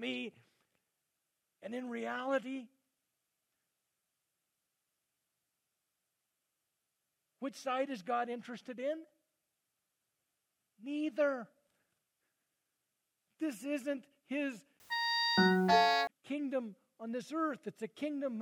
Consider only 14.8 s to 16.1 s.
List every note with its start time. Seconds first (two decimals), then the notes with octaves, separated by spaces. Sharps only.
14.91 A#5
15.37 F#3 F#6
15.69 C#4 A4 F5 A5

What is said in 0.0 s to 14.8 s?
me. And in reality, which side is God interested in? Neither. This isn't his